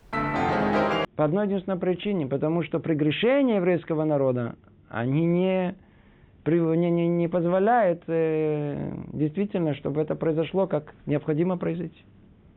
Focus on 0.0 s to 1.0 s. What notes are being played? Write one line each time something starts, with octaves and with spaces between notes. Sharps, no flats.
G1 G2 A3 E6 B6
F2 C3 F4 F#5
D#3 G#3 E4 G#4 C5 C#5
C#4 D#4 E4 G4 A#4 C5
E3 F5 F7